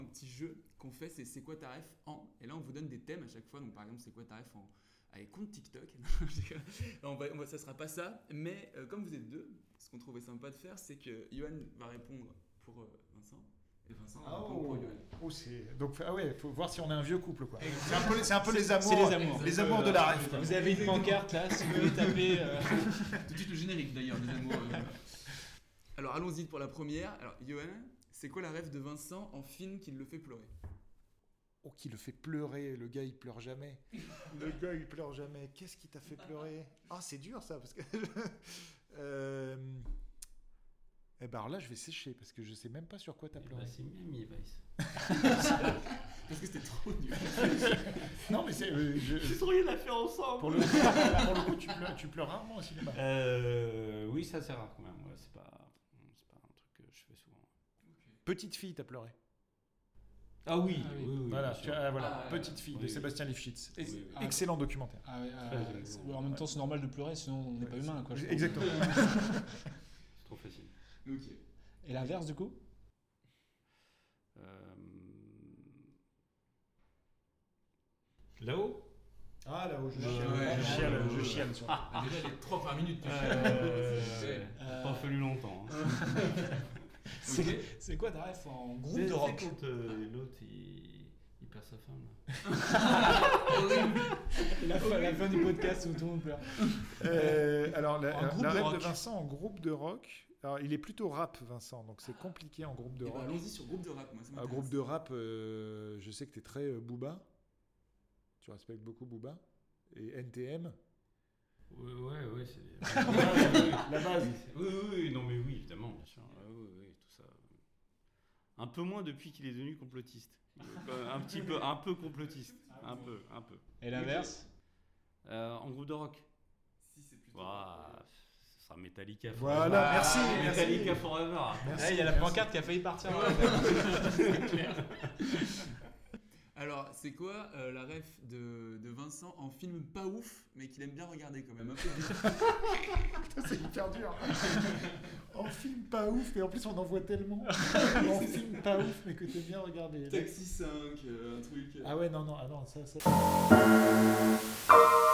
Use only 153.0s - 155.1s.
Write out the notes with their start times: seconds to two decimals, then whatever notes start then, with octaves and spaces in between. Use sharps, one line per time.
153.06 F1
153.50 A2 F#4 D#5 F6
154.69 A#4 D#5 C6 D6 E6